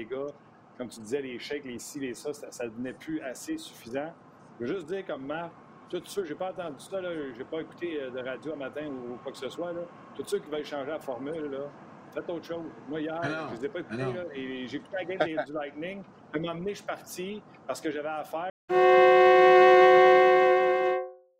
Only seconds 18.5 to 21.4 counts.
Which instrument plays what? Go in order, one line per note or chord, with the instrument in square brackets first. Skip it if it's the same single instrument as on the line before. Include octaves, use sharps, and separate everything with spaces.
[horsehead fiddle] F#4 C5